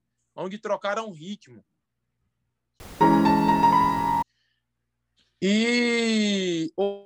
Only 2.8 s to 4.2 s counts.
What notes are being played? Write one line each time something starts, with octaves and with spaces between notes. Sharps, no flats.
E3 G#3 C#4 A#5
A5
A#5
A#5
B5